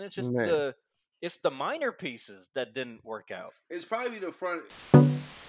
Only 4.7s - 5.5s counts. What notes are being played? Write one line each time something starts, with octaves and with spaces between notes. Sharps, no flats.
D3 F#3 B3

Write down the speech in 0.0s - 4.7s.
it's just Man. the it's the minor pieces that didn't work out. It's probably the front.